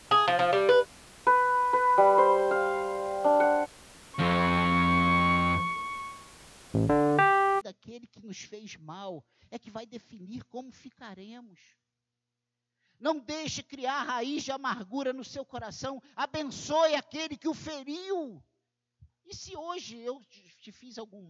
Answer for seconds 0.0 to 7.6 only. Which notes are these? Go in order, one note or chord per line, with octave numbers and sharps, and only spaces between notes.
G#4
F3
F3
G3
B4
B4
B4
G3
C5
F5
D4
F#5
F2 F3 C#6
A1
D3
G4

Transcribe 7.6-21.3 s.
daquele que nos fez mal é que vai definir como ficaremos. Não deixe criar raiz de amargura no seu coração. Abençoe aquele que o feriu. E se hoje eu te fiz algum